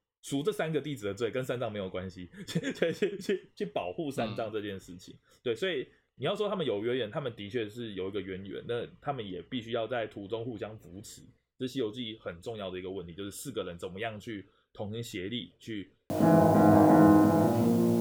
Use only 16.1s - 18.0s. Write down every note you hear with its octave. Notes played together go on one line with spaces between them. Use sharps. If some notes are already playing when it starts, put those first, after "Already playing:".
Already playing: G#1
G#2 E3
G#1
G#2 E3
G#1
G#2 E3
G#1
G#2 E3
A#2
F3 A#3
A#2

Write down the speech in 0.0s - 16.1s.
赎这三个弟子的罪，跟三藏没有关系， 去去去去保护三藏这件事情。嗯、对，所以你要说他们有渊源，他们的确是有一个渊源，那他们也必须要在途中互相扶持。这《西游记》很重要的一个问题，就是四个人怎么样去同心协力去